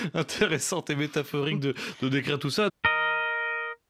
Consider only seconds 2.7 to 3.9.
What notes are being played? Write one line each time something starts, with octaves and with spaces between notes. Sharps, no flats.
A#4 D#5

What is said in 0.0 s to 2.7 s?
intéressante et métaphorique de, de décrire tout ça.